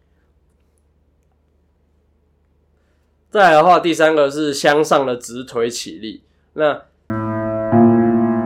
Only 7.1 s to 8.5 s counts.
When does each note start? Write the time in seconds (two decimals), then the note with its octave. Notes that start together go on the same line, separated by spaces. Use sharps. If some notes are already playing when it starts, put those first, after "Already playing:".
Already playing: A2
7.72 A#2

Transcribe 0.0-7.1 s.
再来的话，第三个是向上的直腿起立。那